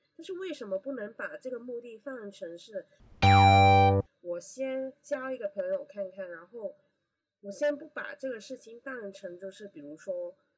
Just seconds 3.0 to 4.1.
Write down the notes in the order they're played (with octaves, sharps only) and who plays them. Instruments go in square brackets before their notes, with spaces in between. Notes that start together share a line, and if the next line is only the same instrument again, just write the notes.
[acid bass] G2 [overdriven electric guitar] G5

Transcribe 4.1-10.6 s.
我先交一个朋友看看，然后我先不把这个事情当成就是比如说